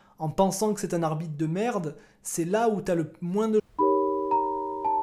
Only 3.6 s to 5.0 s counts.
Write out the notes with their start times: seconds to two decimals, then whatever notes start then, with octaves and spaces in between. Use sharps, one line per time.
3.78 D#4 G4 A#4 C#5 B5
4.31 A#5
4.85 A5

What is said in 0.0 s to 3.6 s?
en pensant que c'est un arbitre de merde, c'est là où t'as le moins de